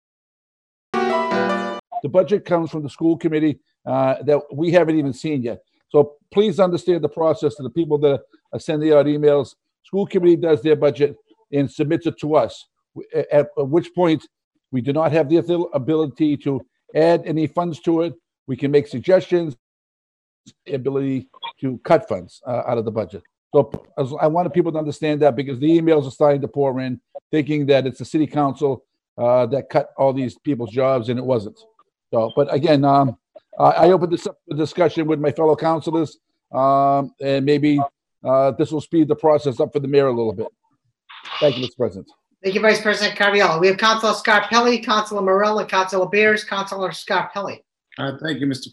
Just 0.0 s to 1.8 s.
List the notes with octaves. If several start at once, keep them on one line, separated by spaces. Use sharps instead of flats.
A#3 F#4 G4
E5 B5
A#2 G3 B4
D5